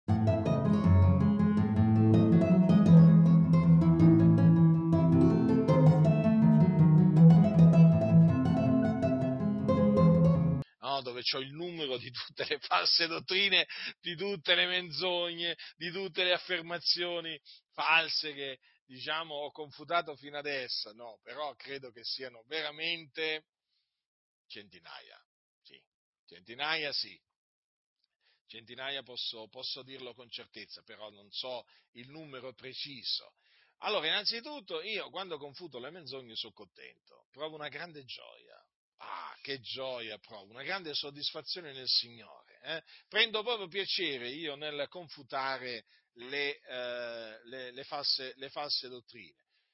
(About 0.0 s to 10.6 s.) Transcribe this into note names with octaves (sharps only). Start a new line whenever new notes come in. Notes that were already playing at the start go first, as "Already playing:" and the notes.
A2 F#5
A2 E5
C#3 D#5
G#3
C#5
F#2
C#3
G#3
G#3
A2
A2
A3
F#3 D#5
F#3
E5
F#3
G#3 D#5
E3 D#5
C#5
G#3
E2 C#5
E2
C5
E2
E3 E4
A2 D#4
E3 C#4
E3 C#4
E3
E3
C3 E4
C3
F#4
A3
C3 A4
D#3 C5
D#3 F#5
A3 E5
A3
D#3
F#3
D#3
F#3
E3 F#5
F#5
G#3
E5
E3 D#5
E3 E5
A2
E5
E3
C3 E5
A3 F#5
E5
C3
C3 F#5
C3 E5
C3 E5
G#3
C#3
C5
G#3
E2 C5
E2
C#5
C#3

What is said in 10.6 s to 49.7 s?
no, dove ho il numero di tutte le false dottrine, di tutte le menzogne, di tutte le affermazioni false che diciamo ho confutato fino adesso, no, però credo che siano veramente centinaia, centinaia sì, centinaia posso, posso dirlo con certezza, però non so il numero preciso. Allora, innanzitutto, io quando confuto le menzogne sono contento, provo una grande gioia. Ah, che gioia provo, una grande soddisfazione nel Signore. Eh? Prendo proprio piacere io nel confutare le, eh, le, le, false, le false, dottrine.